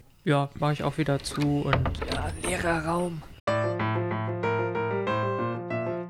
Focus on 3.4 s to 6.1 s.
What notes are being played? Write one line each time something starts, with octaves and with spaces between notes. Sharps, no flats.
A2 D5
F3
A2
F3
A2
F3
A2 A#4
F3
A2 A#4
G3
A2 C5
G3
A#2
F3
A#2 E5
F3